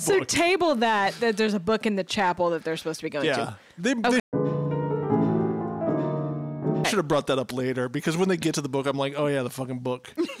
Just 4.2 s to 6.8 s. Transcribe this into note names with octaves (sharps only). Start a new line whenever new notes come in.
D3 F3 G#3 B4
B4
A#4
A4
G4
A2 E3 A3 G#4
F#4
G4
F4
E4
D3 F#3 A#3 D#4
D#3 F#3 A3